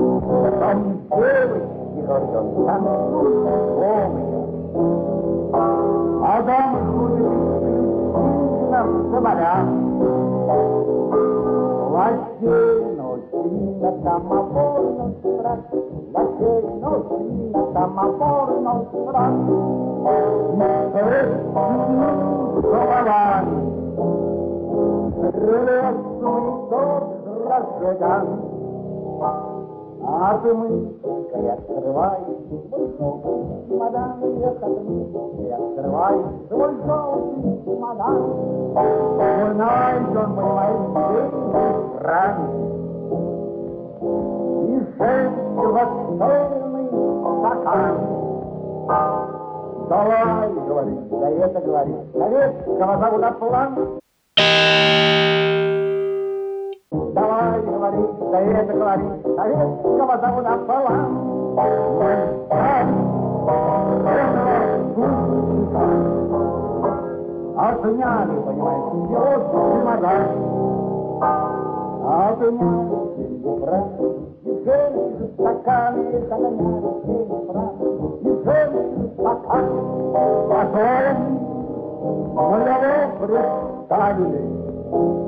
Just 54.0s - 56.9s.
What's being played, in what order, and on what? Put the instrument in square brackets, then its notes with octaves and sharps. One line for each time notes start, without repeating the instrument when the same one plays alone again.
[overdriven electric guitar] G4 D#5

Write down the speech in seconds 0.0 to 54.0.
там девочки, говорит он, танцуют голые. А дамы ходят исключительно за моря. Лосей ночи на самоборном страх, ночи на самоборном страх. Головами, Железный тот разжиган, а ты мыслькой открываешь свой желтый чемодан, ехать мыслькой открываешь свой желтый чемодан. Женский восторный стакан. Давай, говорит, да это говорит, советского завода план.